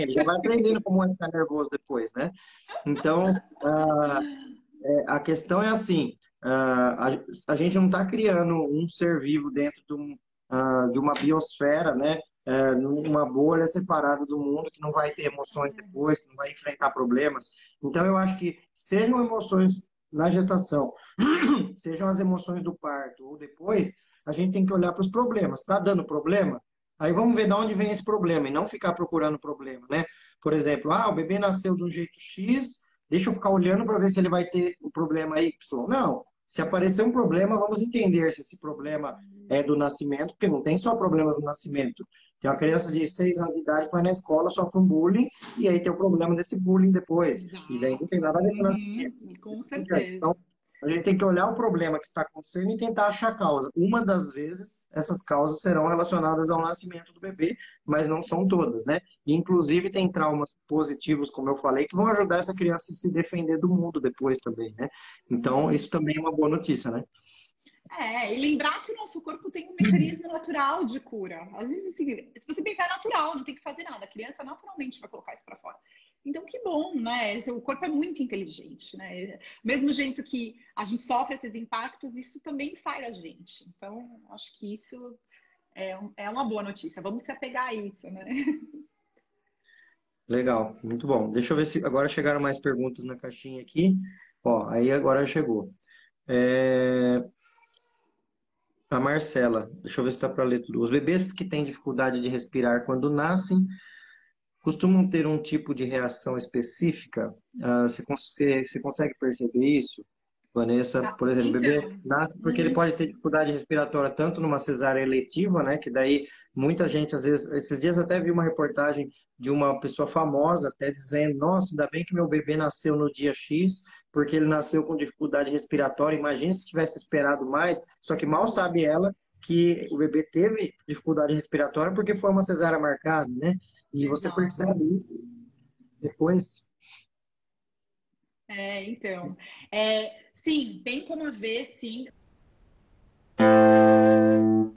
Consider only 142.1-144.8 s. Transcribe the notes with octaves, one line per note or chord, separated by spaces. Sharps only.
A2 C5